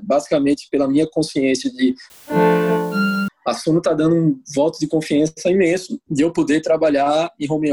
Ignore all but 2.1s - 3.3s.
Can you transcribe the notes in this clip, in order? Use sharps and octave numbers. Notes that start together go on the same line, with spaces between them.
F3 A3 D4
G3 F6